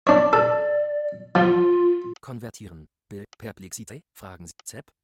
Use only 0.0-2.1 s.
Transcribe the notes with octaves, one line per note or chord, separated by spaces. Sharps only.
D4 C#5 D5
A4 D5
F3 F4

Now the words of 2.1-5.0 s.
Konvertieren. Bild. Perplexität. Fragen Sie. ZEP.